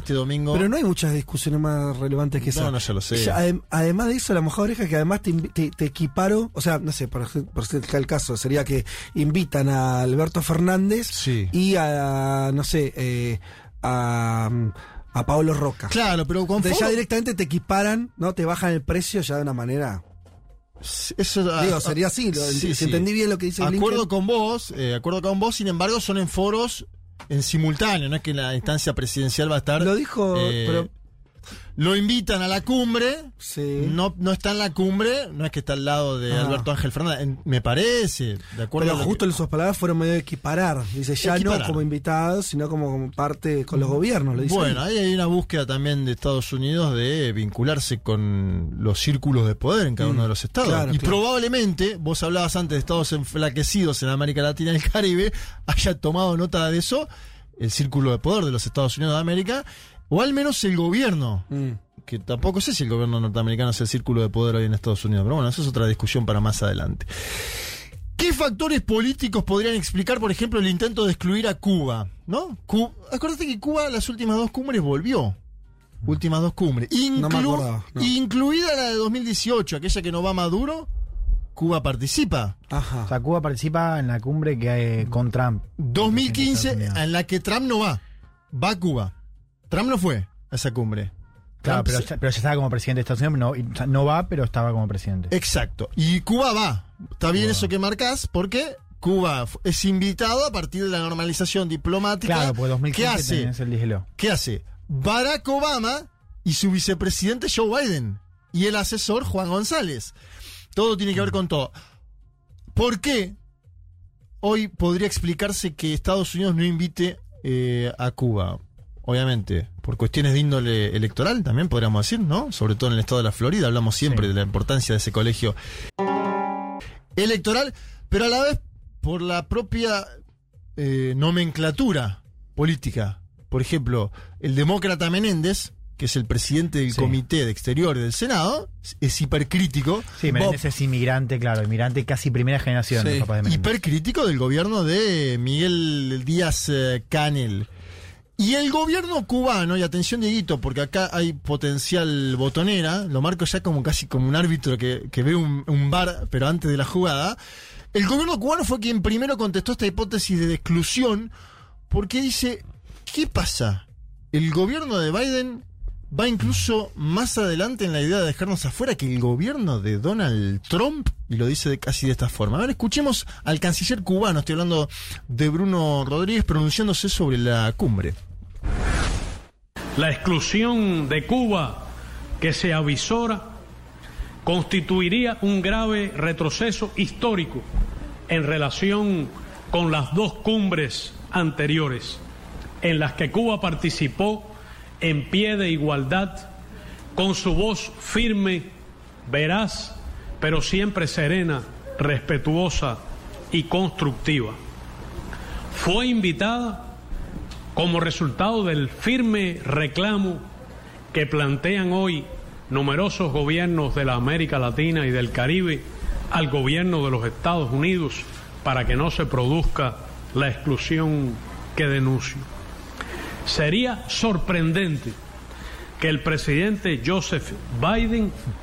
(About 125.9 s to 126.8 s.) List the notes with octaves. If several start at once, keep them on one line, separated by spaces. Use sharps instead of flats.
G3
C#4
G#3
G3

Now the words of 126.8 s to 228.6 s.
electoral, pero a la vez por la propia eh, nomenclatura política. Por ejemplo, el demócrata Menéndez, que es el presidente del Sí. Comité de Exteriores del Senado, es- hipercrítico. Sí, Menéndez es inmigrante, claro, inmigrante casi primera generación, Sí. los papás de hipercrítico del gobierno de Miguel Díaz eh, Canel. Y el gobierno cubano, y atención Dieguito, porque acá hay potencial botonera, lo marco ya como casi como un árbitro que, que ve un, un bar, pero antes de la jugada. El gobierno cubano fue quien primero contestó esta hipótesis de exclusión, porque dice, ¿qué pasa? El gobierno de Biden va incluso más adelante en la idea de dejarnos afuera que el gobierno de Donald Trump, y lo dice casi de esta forma. A ver, escuchemos al canciller cubano, estoy hablando de Bruno Rodríguez, pronunciándose sobre la cumbre. la exclusión de Cuba que se avisora constituiría un grave retroceso histórico en relación con las dos cumbres anteriores, en las que Cuba participó en pie de igualdad, con su voz firme, veraz, pero siempre serena, respetuosa y constructiva. Fue invitada como resultado del firme reclamo que plantean hoy numerosos gobiernos de la América Latina y del Caribe al gobierno de los Estados Unidos para que no se produzca la exclusión que denuncio. Sería sorprendente que el presidente Joseph Biden